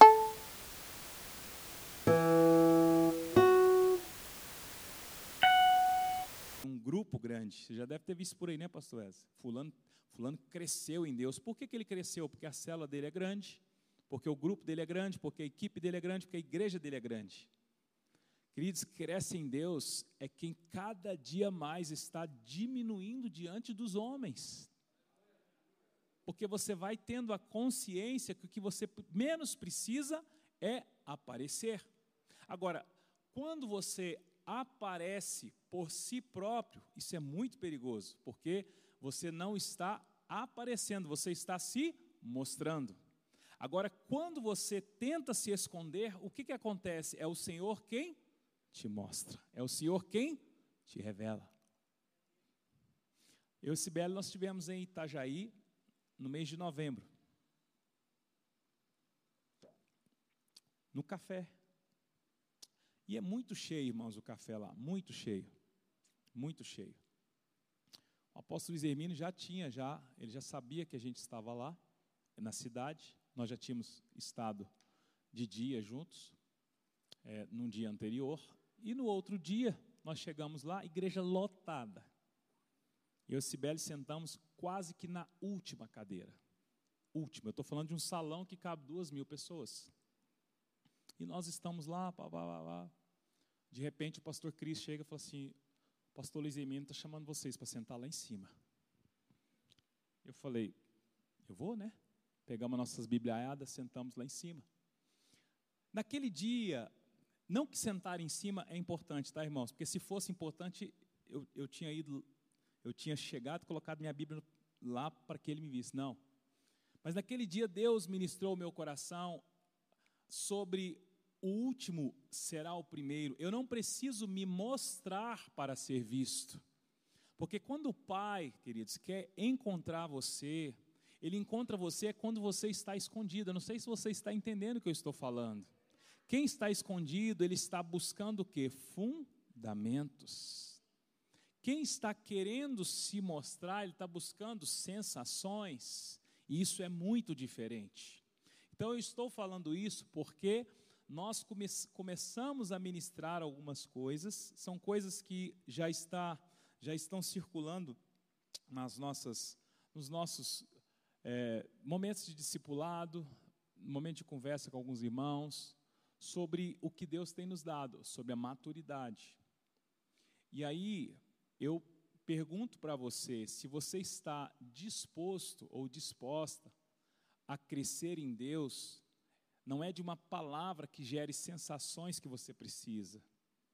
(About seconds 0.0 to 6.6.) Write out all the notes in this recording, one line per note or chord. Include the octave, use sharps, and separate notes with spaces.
A4
E3
F#4
F#5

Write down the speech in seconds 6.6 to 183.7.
um grupo grande. Você já deve ter visto por aí, né, pastor Wes? Fulano, fulano cresceu em Deus. Por que, que ele cresceu? Porque a célula dele é grande, porque o grupo dele é grande, porque a equipe dele é grande, porque a igreja dele é grande. Queridos, cresce em Deus é quem cada dia mais está diminuindo diante dos homens. Porque você vai tendo a consciência que o que você menos precisa é aparecer. Agora, quando você aparece por si próprio, isso é muito perigoso, porque você não está aparecendo, você está se mostrando. Agora, quando você tenta se esconder, o que, que acontece? É o Senhor quem te mostra, é o Senhor quem te revela. Eu e Sibeli, nós estivemos em Itajaí no mês de novembro. No café. E é muito cheio, irmãos, o café lá, muito cheio. Muito cheio. O apóstolo Luiz Hermínio já tinha, já, ele já sabia que a gente estava lá, na cidade, nós já tínhamos estado de dia juntos, é, num dia anterior, e no outro dia nós chegamos lá, igreja lotada. Eu e Sibeli sentamos quase que na última cadeira. Última, eu estou falando de um salão que cabe duas mil pessoas. E nós estamos lá, pá, pá, pá, pá. De repente o pastor Cris chega e fala assim: pastor Luiz Emílio está chamando vocês para sentar lá em cima. Eu falei: eu vou, né? Pegamos nossas bibliaiadas, sentamos lá em cima. Naquele dia, Não que sentar em cima é importante, tá, irmãos? Porque se fosse importante, eu, eu tinha ido, eu tinha chegado e colocado minha Bíblia lá para que ele me visse. Não. Mas naquele dia Deus ministrou o meu coração sobre o último será o primeiro. Eu não preciso me mostrar para ser visto. Porque quando o Pai, queridos, quer encontrar você, Ele encontra você quando você está escondido. Eu não sei se você está entendendo o que eu estou falando. Quem está escondido, ele está buscando o quê? Fundamentos. Quem está querendo se mostrar, ele está buscando sensações. E isso é muito diferente. Então eu estou falando isso porque nós come começamos a ministrar algumas coisas, são coisas que já, está, já estão circulando nas nossas, nos nossos é, momentos de discipulado, momento de conversa com alguns irmãos, sobre o que Deus tem nos dado, sobre a maturidade. E aí eu pergunto para você se você está disposto ou disposta a crescer em Deus não é de uma palavra que gere sensações que você precisa,